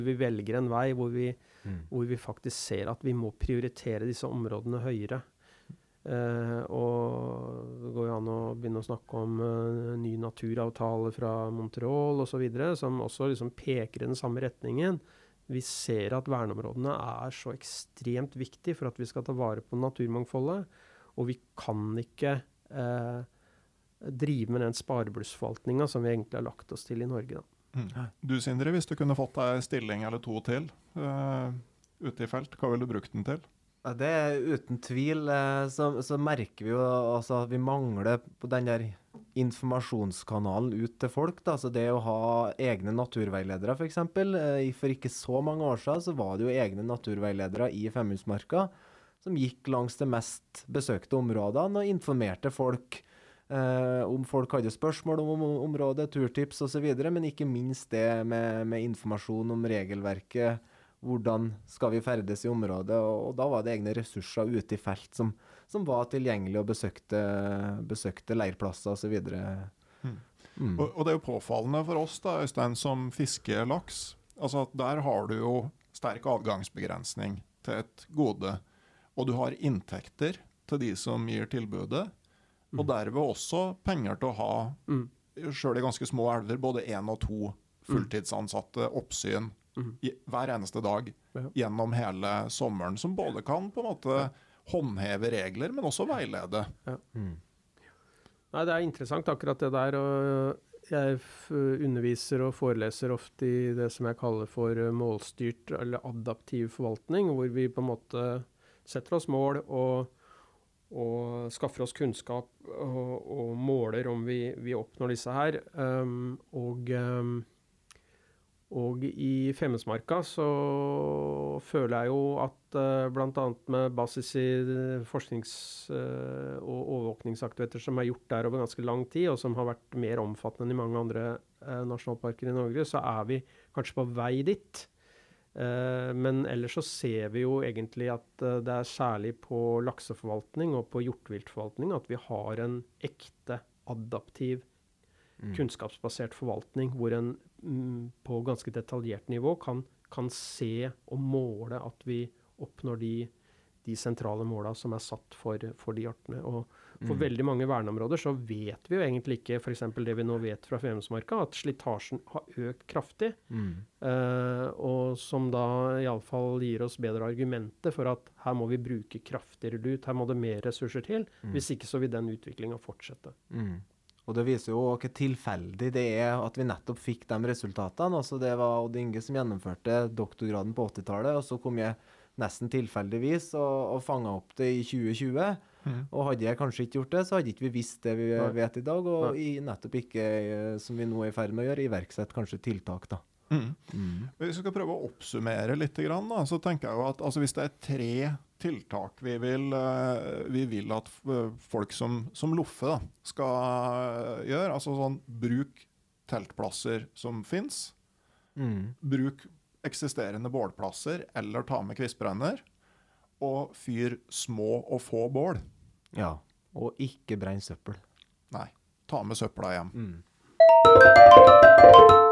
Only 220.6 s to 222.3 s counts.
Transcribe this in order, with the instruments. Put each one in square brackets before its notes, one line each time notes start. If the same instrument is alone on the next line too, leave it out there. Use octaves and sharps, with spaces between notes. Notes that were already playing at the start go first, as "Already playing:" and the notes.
Already playing: [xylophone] E5
A#5
[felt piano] A#4 [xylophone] E6
[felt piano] C5
[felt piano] E5 [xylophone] G6
[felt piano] D5 [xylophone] F5
[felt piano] D5
[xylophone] C6
[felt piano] C5
[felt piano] D5 [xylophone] E6
[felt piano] E5 [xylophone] G6
[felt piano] D5 [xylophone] F5
[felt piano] C5
A#4
[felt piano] A4 [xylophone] C6
[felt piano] A4 [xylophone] E6